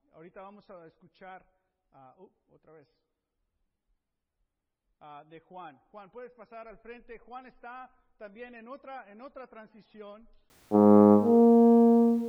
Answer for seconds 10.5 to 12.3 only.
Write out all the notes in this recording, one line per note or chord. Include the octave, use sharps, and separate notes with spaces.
G#2
A#3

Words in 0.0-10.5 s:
ahorita vamos a escuchar uh, otra vez de Juan. Juan, puedes pasar al frente. Juan está también en otra en otra transición.